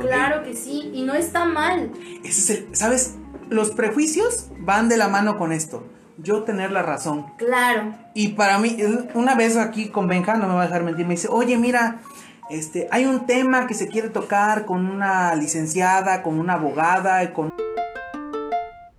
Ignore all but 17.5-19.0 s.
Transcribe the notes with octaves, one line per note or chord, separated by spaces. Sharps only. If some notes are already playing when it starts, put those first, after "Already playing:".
Already playing: F4
A4
F5
C5
D4
A4
F5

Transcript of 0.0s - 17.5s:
Claro que sí. Y no está mal. Ese es el, ¿Sabes? Los prejuicios van de la mano con esto. Yo tener la razón. Claro. Y para mí, una vez aquí con Benja, no me va a dejar mentir, me dice, oye, mira, este, hay un tema que se quiere tocar con una licenciada, con una abogada, con